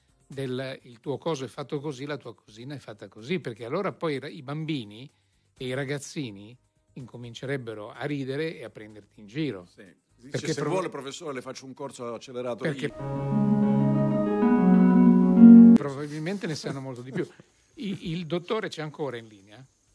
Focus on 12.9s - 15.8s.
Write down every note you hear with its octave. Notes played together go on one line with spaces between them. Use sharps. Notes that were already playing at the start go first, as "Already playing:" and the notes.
Already playing: D#4
C#3
C#3
G#3
G#3
C#3
D#4
D#4
D#4
G#4
B3
F#3
B3
B3
B3
C#4
A#3
C#4